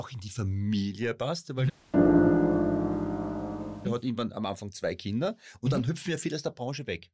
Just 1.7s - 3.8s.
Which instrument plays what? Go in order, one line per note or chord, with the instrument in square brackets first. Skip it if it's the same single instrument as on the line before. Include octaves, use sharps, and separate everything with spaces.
[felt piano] A1 G#2 F3 D4